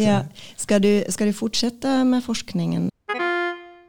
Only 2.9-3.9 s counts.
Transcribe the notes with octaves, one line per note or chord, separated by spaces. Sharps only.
G#4
B3
F4